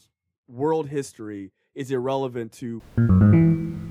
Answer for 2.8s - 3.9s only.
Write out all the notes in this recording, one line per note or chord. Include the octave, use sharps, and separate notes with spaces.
A#2
F#2
G#2
E3